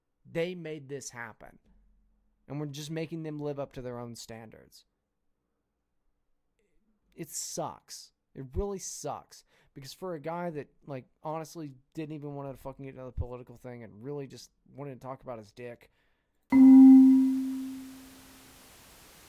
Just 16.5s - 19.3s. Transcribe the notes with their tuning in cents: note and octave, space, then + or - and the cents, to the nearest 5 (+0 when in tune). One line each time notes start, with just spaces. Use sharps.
C4 +15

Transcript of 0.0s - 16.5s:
They made this happen. And we're just making them live up to their own standards it sucks. It really sucks because for a guy that like honestly didn't even want to fucking get into the political thing and really just wanted to talk about his dick,